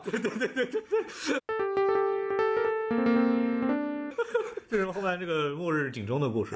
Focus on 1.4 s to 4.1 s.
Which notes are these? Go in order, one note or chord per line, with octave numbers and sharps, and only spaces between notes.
A4
G4
G4
A4
G4
G4
A4
A#4
A4
A#3
C4
A#3
C4
C4
D4